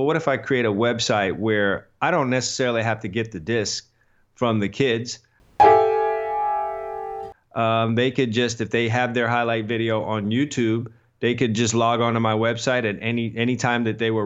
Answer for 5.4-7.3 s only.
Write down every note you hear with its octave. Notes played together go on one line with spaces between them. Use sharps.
G4 A4 E5 F5 G5 G#5